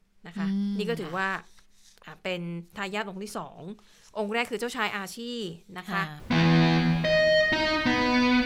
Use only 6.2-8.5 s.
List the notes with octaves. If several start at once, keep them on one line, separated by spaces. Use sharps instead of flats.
E3 B3
D#5
D#4
B3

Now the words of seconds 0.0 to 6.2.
นะคะอืมนี่ก็ถือว่าอะเป็นทายาทองค์ที่สององค์แรกคือเจ้าชายอาชีนะคะค่ะ